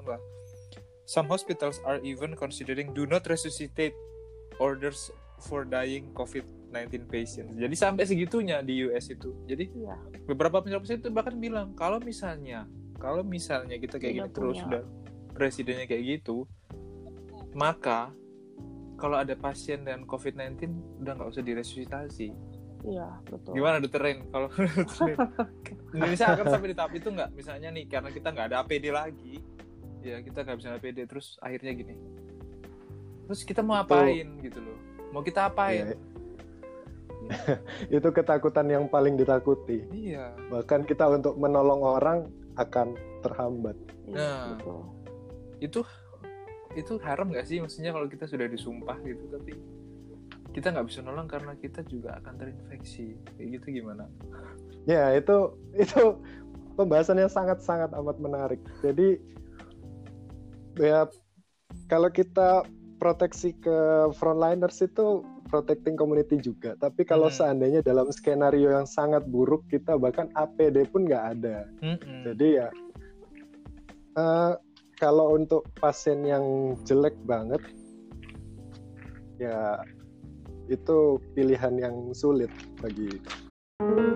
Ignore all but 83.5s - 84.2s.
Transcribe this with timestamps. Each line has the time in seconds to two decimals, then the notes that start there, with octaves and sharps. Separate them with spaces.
83.80 G#3
83.89 A3
83.97 A#3